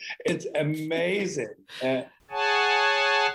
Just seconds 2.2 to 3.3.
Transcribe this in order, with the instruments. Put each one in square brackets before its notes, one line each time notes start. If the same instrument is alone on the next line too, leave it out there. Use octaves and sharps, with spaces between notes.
[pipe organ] G#4 C#5 F#5 G#5 A5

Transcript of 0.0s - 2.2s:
It's amazing. Uh,